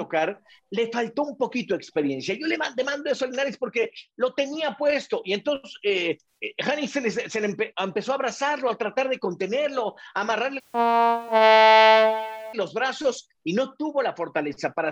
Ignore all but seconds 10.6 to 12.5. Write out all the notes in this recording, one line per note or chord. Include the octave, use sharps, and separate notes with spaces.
A#3
A3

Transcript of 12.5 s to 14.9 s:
los brazos y no tuvo la fortaleza para